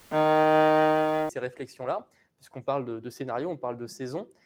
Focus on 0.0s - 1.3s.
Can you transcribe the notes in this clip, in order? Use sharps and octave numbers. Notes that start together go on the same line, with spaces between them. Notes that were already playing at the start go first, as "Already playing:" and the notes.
D#3